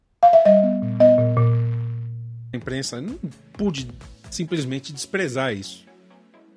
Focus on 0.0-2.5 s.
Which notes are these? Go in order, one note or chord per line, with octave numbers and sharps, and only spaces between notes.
F5
E5
G3 D#5
B3
A#2
B3 D#5
A#2
A#2